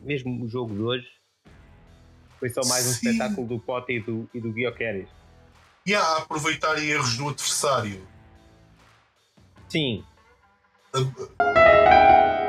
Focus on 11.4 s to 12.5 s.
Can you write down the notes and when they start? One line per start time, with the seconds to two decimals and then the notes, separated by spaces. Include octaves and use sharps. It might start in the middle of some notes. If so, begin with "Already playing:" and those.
Already playing: F5
11.56 E5
11.66 D#5
11.73 E5
11.86 F#5
11.91 G5
12.09 F#5